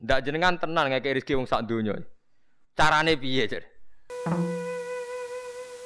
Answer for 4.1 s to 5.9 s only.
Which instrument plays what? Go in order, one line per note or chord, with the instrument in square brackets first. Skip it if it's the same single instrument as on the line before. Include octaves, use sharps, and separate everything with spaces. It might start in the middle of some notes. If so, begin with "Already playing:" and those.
Already playing: [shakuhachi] B4
[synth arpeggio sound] E3
F3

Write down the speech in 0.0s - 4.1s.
Ndak jenengan tenan ngeke rezeki wong sak donya. Carane piye, Jar?